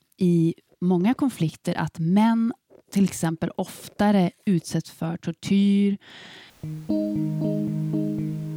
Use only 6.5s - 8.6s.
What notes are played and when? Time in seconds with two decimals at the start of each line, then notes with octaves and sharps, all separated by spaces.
6.63 D#3
6.89 G#3 D#4
7.16 D#3
7.41 G#3 D#4
7.67 D#3
7.93 G#3 D#4
8.18 D#3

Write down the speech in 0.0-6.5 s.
i många konflikter att män till exempel oftare utsätts för tortyr,